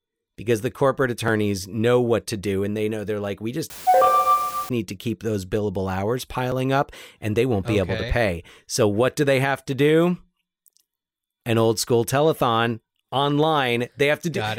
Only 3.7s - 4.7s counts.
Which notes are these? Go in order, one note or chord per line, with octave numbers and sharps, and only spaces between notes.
F#5
C5
D6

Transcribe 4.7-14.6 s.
need to keep those billable hours piling up and they won't be able to pay. So what do they have to do an old school telethon online they have to do it.